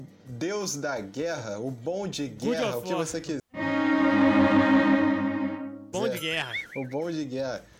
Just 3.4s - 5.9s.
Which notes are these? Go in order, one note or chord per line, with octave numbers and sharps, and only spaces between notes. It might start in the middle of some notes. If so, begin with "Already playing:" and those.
G#2 C4 C#4 D#4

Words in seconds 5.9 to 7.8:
Bom de guerra. O bom de guerra.